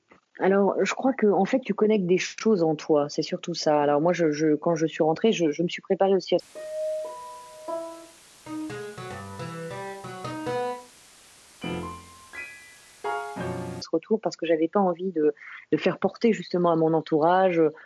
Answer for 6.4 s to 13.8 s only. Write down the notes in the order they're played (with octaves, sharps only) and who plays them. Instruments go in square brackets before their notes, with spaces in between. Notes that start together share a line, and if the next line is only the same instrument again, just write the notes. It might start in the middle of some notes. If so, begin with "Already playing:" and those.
[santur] D#5
B4
E4
[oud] D#4
G#3
F#3
G2
E3
G3
F#3
D#4
B3
[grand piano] F1 F3 B3 D7 F#7
C6
G#6 B6 D7 D#7
G#4 F5 G#5 A#5 C#6 F6
F#2 B2 F3 D4 C#5 G6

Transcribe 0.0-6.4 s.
alors, je crois que en fait, tu connectes des choses en toi. C'est surtout ça. Alors moi, je, je, quand je suis rentrée, je, je, me suis préparée aussi à